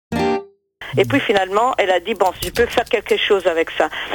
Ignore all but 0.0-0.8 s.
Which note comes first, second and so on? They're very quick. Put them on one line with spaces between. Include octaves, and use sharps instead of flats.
A#3 D4 G4